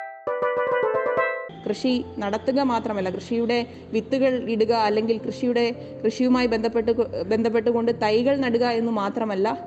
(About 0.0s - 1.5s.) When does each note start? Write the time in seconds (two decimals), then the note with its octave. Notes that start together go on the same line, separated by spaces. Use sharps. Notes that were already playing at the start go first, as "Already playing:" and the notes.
Already playing: E5 G5
0.27 B4 D5
0.42 B4 D5
0.57 B4 D5
0.67 C5
0.72 B4 D5
0.83 A4 C5
0.94 C5 E5
1.06 B4 D5
1.17 C5 E5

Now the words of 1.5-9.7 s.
കൃഷി നടത്തുക മാത്രമല്ല കൃഷിയുടെ വിത്തുകൾ ഇടുക അല്ലെങ്കിൽ കൃഷിയുടെ കൃഷിയുമായി ബന്ധപ്പെട്ട് ബന്ധപ്പെട്ടുകൊണ്ട് തൈകൾ നടുക എന്ന് മാത്രമല്ല